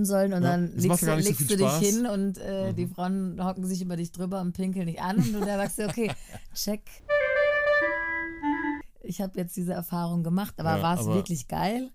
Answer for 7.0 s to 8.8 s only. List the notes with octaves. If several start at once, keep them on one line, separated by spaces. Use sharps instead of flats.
D5
C5
D5
D5
D5
E4
D4
E4
D4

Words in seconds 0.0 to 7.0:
sollen und ja, dann legst, du, legst so du dich hin und äh, mhm. die Frauen hocken sich über dich drüber und pinkeln dich an und du da sagst, okay, check,